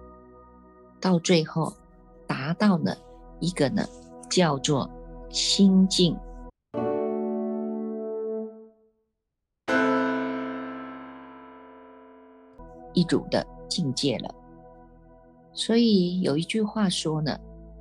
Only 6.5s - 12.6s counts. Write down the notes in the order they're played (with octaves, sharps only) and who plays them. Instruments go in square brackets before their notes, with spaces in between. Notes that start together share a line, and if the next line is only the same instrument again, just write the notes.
[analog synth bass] A3 [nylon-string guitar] D4 F#4
[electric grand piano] C#2 C4 E4 A4 C5 F#6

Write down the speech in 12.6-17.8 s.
一主的境界了。所以有一句话说呢，